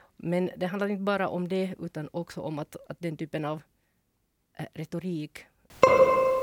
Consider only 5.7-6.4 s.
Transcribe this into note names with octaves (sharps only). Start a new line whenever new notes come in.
C5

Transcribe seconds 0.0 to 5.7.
Men det handlar inte bara om det utan också om att, att den typen av retorik,